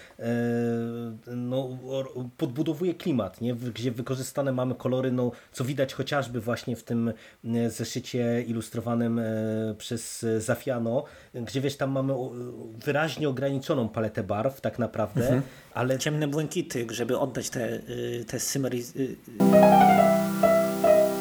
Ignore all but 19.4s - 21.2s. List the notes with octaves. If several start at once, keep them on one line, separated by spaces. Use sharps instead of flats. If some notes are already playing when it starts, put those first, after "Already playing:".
Already playing: C3 E3 G3
D#5
G#5
G5
F#5
F5
E5
E5
E5
D#5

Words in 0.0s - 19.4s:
e, no, podbudowuje klimat, nie? gdzie wykorzystane mamy kolory, no, co widać chociażby właśnie w tym zeszycie ilustrowanym przez Zafiano, gdzie wiesz, tam mamy wyraźnie ograniczoną paletę barw tak naprawdę, mhm. ale... Ciemne błękity, żeby oddać te, y, te symery, y,